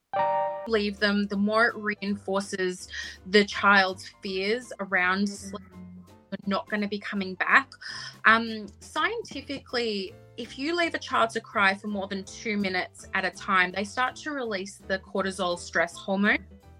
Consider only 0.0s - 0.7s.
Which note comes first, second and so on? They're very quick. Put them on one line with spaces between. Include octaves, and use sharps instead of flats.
G5 D5 A#5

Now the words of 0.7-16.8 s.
leave them, the more it reinforces the child's fears around sleep not going to be coming back. Um, scientifically, if you leave a child to cry for more than two minutes at a time, they start to release the cortisol stress hormone.